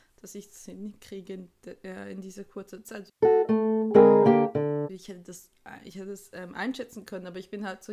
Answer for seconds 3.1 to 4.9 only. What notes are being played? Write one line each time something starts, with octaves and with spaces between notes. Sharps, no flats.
F#4 A4
A3
D3 G#3 C4 G#4 A#4 B4
D3 A#3 G4
D3